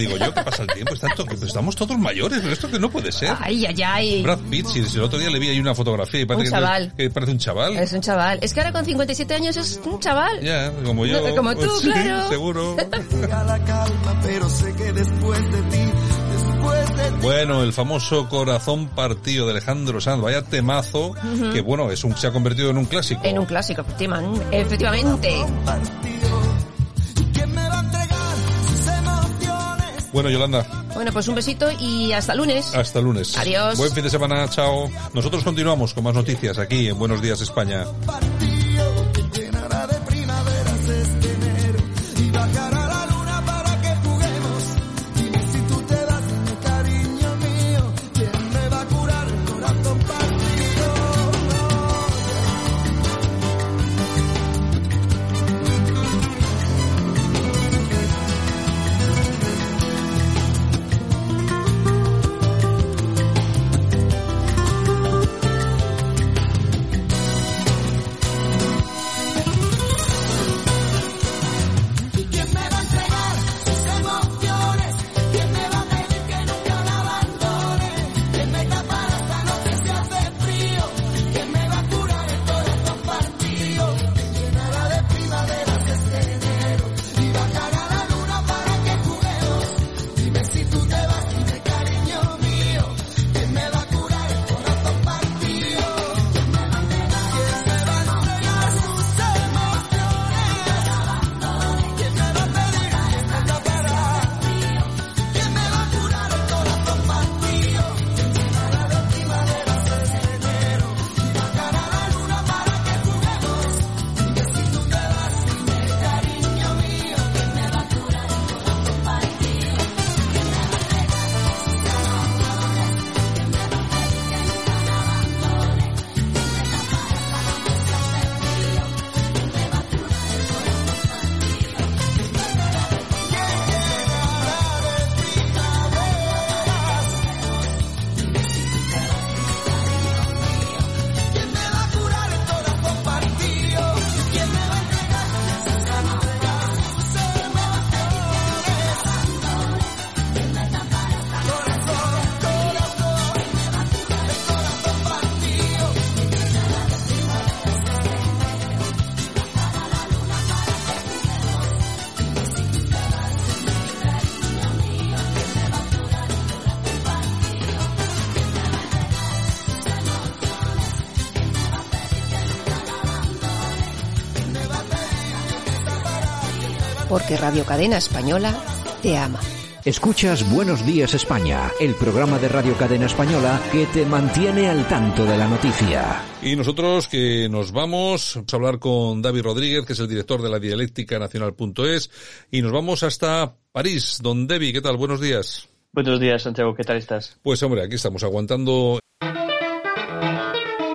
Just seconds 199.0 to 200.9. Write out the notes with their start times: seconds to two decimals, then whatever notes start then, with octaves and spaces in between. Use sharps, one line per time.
199.21 D#3
199.35 E4
199.49 D5
199.61 E4
199.84 G4
199.96 G#3
200.08 E2
200.22 D#3
200.35 A2
200.54 A#4
200.65 A4
200.79 D#4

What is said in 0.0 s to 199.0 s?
digo yo que pasa el tiempo. Están to- estamos todos mayores, pero esto que no puede ser. Ay, ay, ay. Brad Pitt, si, si el otro día le vi ahí una fotografía y parece Un que- chaval. que parece un chaval. Es un chaval. Es que ahora con 57 años es un chaval. Ya, como yo. No, como tú, Sí, claro. seguro. Que. Bueno, el famoso Corazón Partido de Alejandro Sanz, vaya temazo, Ujú. que bueno, es un, se ha convertido en un clásico. En un clásico, efectivamente. Bueno, Yolanda, Bueno, pues un besito y hasta lunes. hasta lunes. Adiós. Buen fin de semana, chao. Nosotros continuamos con más noticias aquí en Buenos Días España. Porque Radio Cadena Española te ama. Escuchas Buenos Días España, el programa de Radio Cadena Española que te mantiene al tanto de la noticia. Y nosotros que nos vamos a hablar con David Rodríguez, que es el director de la dialéctica nacional.es, y nos vamos hasta París. Don David, ¿qué tal? Buenos días. Buenos días, Santiago. ¿Qué tal estás? Pues hombre, aquí estamos aguantando